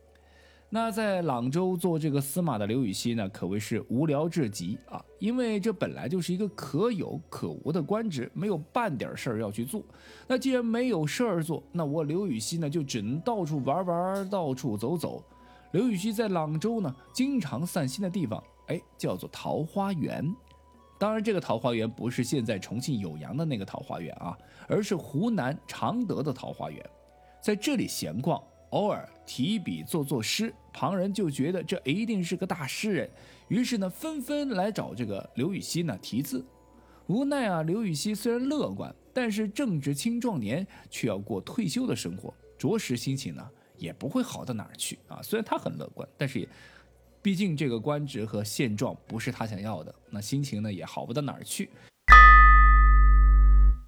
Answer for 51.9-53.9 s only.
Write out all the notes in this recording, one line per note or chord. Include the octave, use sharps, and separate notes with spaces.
G1 D#6 A6 B6